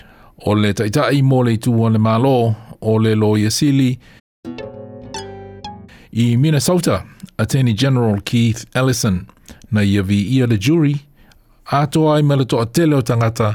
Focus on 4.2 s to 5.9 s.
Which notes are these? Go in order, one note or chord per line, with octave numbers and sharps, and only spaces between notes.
B2 B3 E4
E1 G#2 G#4 A4 C5 C#5
G#2
A1 G#2 C3
G1 G2 G3 G4 A5 F#6 G#6
F2 A2 G3 G#5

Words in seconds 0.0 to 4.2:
O le mō le le malo o le